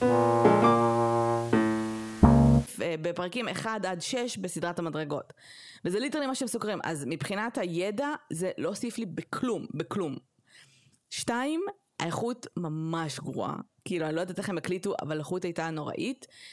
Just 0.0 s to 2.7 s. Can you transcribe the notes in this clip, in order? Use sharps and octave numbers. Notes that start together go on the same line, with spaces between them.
A#2 B3
F3 G#3 A4
A#3 D6
A2
C#2 C#3 A#3